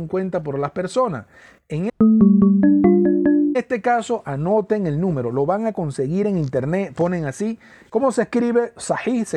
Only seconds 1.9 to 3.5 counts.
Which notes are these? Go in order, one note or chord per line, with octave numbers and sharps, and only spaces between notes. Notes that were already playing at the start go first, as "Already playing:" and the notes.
A3
G3
G3
D4
G3 F4
D4
D4